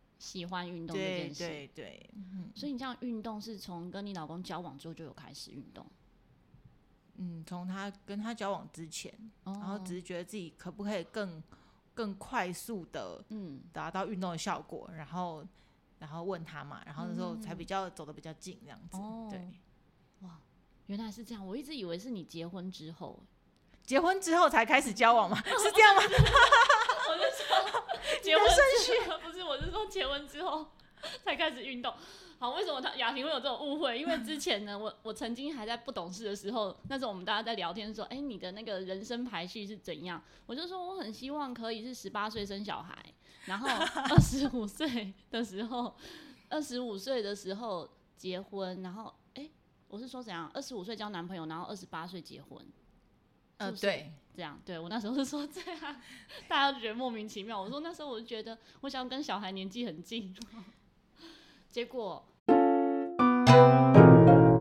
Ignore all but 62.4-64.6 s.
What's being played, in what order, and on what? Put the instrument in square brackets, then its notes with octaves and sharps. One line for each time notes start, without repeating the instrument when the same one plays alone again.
[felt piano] C#4 A4 [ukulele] F4
[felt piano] B3 [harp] D6
[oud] C3 C4 B4
[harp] A1 B2 [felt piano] D#4 A#4 [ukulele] F4 G#4 D5
[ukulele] C#4 C5 F5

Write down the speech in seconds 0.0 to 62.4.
喜欢运动这件事。对对对，嗯，所以你这样运动是从跟你老公交往之后就有开始运动？嗯，从他跟他交往之前，哦、然后只是觉得自己可不可以更更快速的嗯达到运动的效果，嗯、然后然后问他嘛，然后那时候才比较走得比较近这样子。哦、对，哇，原来是这样，我一直以为是你结婚之后，结婚之后才开始交往吗？是这样吗？结婚顺序不是，我是说结婚之后才开始运动。好，为什么他雅婷会有这种误会？因为之前呢，我我曾经还在不懂事的时候，那时候我们大家在聊天说，哎、欸，你的那个人生排序是怎样？我就说我很希望可以是十八岁生小孩，然后二十五岁的时候，二十五岁的时候结婚，然后哎、欸，我是说怎样？二十五岁交男朋友，然后二十八岁结婚。呃，对，这样，对我那时候是说这样，大家都觉得莫名其妙。我说那时候我就觉得我想跟小孩年纪很近，结果。